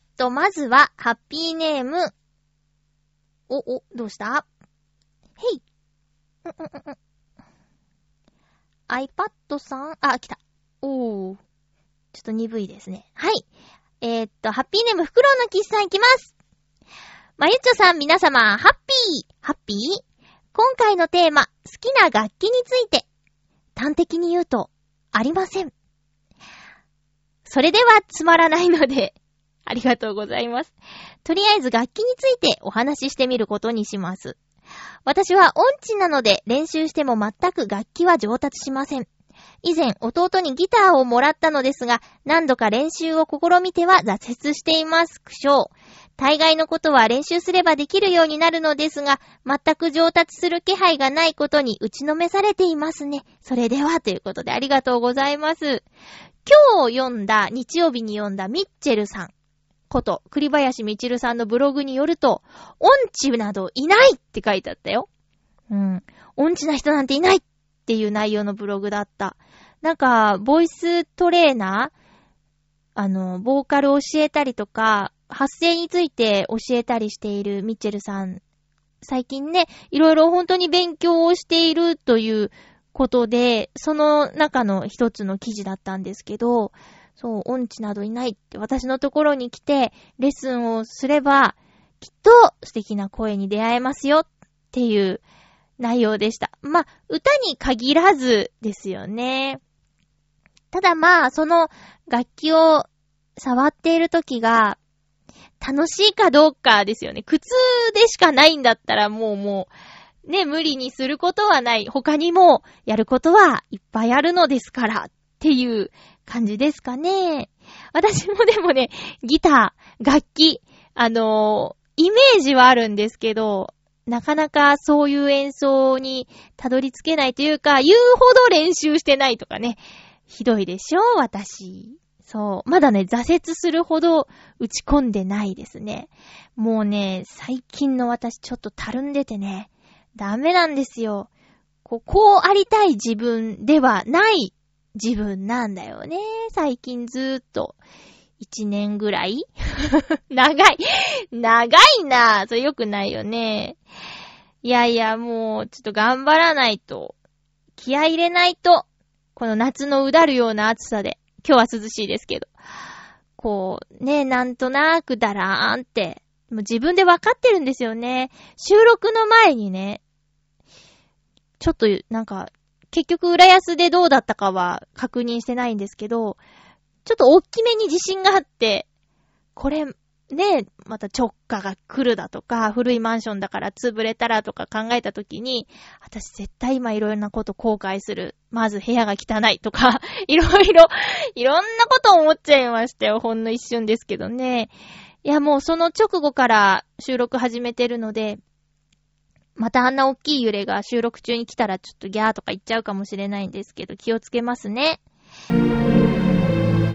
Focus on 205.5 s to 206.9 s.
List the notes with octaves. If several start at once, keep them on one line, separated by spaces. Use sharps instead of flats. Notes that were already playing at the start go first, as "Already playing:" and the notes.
Already playing: D3 F3 A#3 A#4
D3 F#3 A3 C5
A2 E3 A3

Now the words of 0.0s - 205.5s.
と、まずは、ハッピーネーム、お、お、どうした？へい。うんんん。iPad さん、あ、来た。おー。ちょっと鈍いですね。はい。えー、っと、ハッピーネーム、フクロウのキスさんいきます。まゆちょさん、皆様、ハッピーハッピー？今回のテーマ、好きな楽器について。端的に言うと、ありません。それではつまらないので、ありがとうございます。とりあえず楽器についてお話ししてみることにします。私は音痴なので練習しても全く楽器は上達しません。以前弟にギターをもらったのですが、何度か練習を試みては挫折しています。苦笑。大概のことは練習すればできるようになるのですが、全く上達する気配がないことに打ちのめされていますね。それでは、ということでありがとうございます。今日読んだ、日曜日に読んだミッチェルさん。こと、栗林みちるさんのブログによると、音痴などいないって書いてあったよ。うん。音痴な人なんていないっていう内容のブログだった。なんか、ボイストレーナーあの、ボーカル教えたりとか、発声について教えたりしているミッチェルさん。最近ね、いろいろ本当に勉強をしているということで、その中の一つの記事だったんですけど、そう、音痴などいないって私のところに来て、レッスンをすれば、きっと素敵な声に出会えますよっていう内容でした。まあ、歌に限らずですよね。ただまあ、その楽器を触っている時が楽しいかどうかですよね。苦痛でしかないんだったらもうもう、ね、無理にすることはない。他にもやることはいっぱいあるのですからっていう感じですかね。私もでもね、ギター、楽器、あのー、イメージはあるんですけど、なかなかそういう演奏にたどり着けないというか、言うほど練習してないとかね。ひどいでしょ私。そう。まだね、挫折するほど打ち込んでないですね。もうね、最近の私ちょっとたるんでてね、ダメなんですよ。こう、こうありたい自分ではない自分なんだよね。最近ずーっと。一年ぐらい？長い。長いなそれ良くないよね。いやいや、もう、ちょっと頑張らないと。気合入れないと。この夏のうだるような暑さで。今日は涼しいですけど。こう、ね、なんとなくだらーんって。もう自分でわかってるんですよね。収録の前にね、ちょっとなんか結局、浦安でどうだったかは確認してないんですけど、ちょっと大きめに地震があって、これ、ね、また直下が来るだとか、古いマンションだから潰れたらとか考えたときに、私絶対今いろいろなこと後悔する。まず部屋が汚いとか、 いろいろ、いろんなこと思っちゃいましたよ。ほんの一瞬ですけどね。いや、もうその直後から収録始めてるので、またあんな大きい揺れが収録中に来たらちょっとギャーとか言っちゃうかもしれないんですけど、気をつけますね。